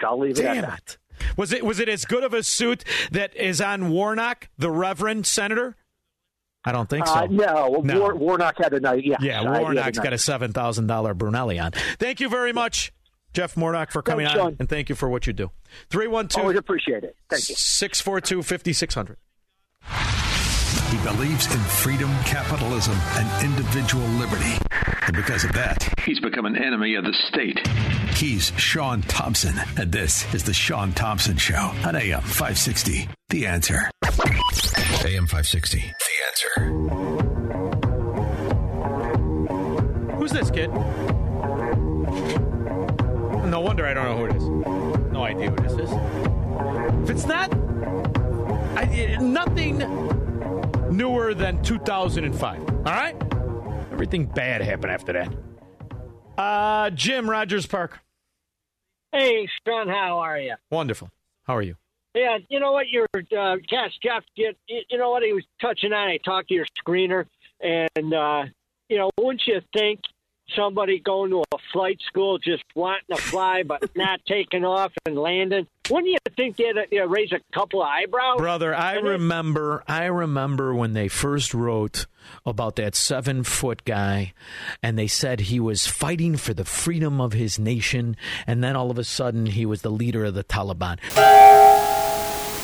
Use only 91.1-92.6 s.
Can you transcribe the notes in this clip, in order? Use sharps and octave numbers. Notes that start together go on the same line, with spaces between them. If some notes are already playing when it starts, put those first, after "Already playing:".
G#4 E5 F5 G5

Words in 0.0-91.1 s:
I'll leave it Damn at that. It. Was it was it as good of a suit that is on Warnock, the Reverend Senator? I don't think uh, so. Uh, no, no. War, Warnock had a night. Yeah, yeah. Warnock's a got a seven thousand dollar Brunelli on. Thank you very much. Jeff Warnock, for coming Thanks, on, and thank you for what you do. 312. Always appreciate it. Thank you. 642 5600. He believes in freedom, capitalism, and individual liberty. And because of that, he's become an enemy of the state. He's Shaun Thompson, and this is The Shaun Thompson Show on AM 560. The answer. AM 560. The answer. Who's this kid? No wonder I don't know who it is. No idea who this is. If it's not, I, nothing newer than 2005. All right? Everything bad happened after that. Uh, Jim Rogers Park. Hey, Shaun, how are you? Wonderful. How are you? Yeah, you know what? Your uh, cast Jeff, you, you know what he was touching on. I talked to your screener, and uh, you know, wouldn't you think somebody going to a flight school just wanting to fly but not taking off and landing. Wouldn't you think they'd uh, you know, raise a couple of eyebrows? Brother, I remember I remember when they first wrote about that seven foot guy and they said he was fighting for the freedom of his nation and then all of a sudden he was the leader of the Taliban.